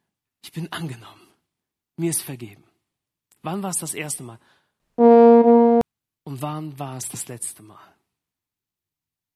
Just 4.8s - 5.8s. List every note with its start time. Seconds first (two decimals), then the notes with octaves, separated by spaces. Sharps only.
4.99 A#3
5.45 A#3